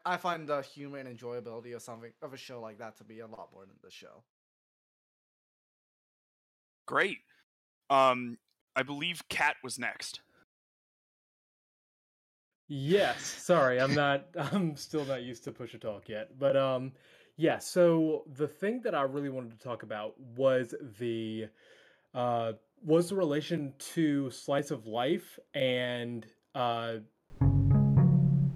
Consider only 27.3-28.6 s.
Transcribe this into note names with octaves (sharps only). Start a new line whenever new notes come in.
G1 C#3
C#3 G#3
C#3 F3 F#3